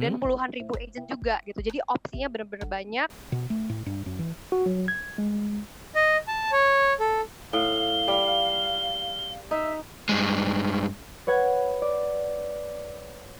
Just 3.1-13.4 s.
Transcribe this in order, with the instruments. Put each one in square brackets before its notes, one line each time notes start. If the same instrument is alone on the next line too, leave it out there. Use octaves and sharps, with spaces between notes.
[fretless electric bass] B2
A3
A2
G2
F#2
E3
[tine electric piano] F#4
F#3
G#6
G#3
[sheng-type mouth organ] D#5
A5
C#5
A4
[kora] A2 [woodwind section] F5 [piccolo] G7
[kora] G3
[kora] D#4 [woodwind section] E5
[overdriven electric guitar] G2 G#3
[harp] B4 C#5 F#5 G#6
D5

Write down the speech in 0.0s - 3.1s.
dan puluhan ribu agent juga gitu. Jadi opsinya benar-benar banyak.